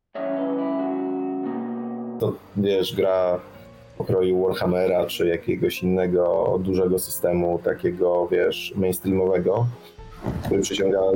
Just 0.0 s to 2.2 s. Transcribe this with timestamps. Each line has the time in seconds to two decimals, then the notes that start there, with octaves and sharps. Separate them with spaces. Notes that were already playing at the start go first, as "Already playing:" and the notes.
0.15 G#2 D#3 F#3 C#4 E4 C#5 E5
0.37 B4 D#5
0.59 E4
0.79 F#4
1.43 B2 A#3 D#4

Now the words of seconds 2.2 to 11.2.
to, wiesz, gra pokroju Warhammera, czy jakiegoś innego dużego systemu, takiego, wiesz, mainstreamowego, który przyciąga